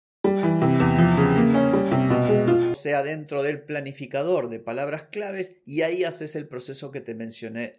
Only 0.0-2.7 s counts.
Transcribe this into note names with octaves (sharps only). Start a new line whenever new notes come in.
G3
E3
C3
E2
F3
C#3
A#3
C#4
G3
C3
B2
G#3
F4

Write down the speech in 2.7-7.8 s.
sea, dentro del planificador de palabras claves y ahí haces el proceso que te mencioné